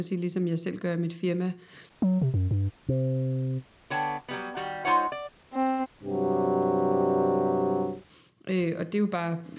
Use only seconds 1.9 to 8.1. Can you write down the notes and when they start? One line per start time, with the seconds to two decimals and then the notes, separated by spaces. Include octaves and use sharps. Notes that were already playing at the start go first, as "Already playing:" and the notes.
2.02 F#3
2.22 C3
2.34 F#2
2.51 G2
2.88 C3
3.90 D3 B3 D4 C#5 G5 A5
4.28 F#3 G3 B3
4.56 D#3 G3 F#4 G4
4.85 G#3 D#4 F4 C5 C#5 F#5
5.12 D5
5.53 C4
6.04 G2 C3 F#3 G3 G4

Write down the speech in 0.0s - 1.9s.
sige, ligesom jeg selv gør i mit firma.